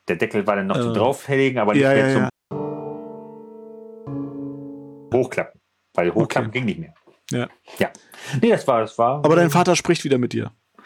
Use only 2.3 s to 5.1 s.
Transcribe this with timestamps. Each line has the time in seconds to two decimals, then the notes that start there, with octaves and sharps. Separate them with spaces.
2.51 D3 G3 A3 A#4
4.07 C#3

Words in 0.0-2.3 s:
Der Deckel war dann noch zum Äh. draufhängen, aber nicht Ja, mehr ja, zum ja.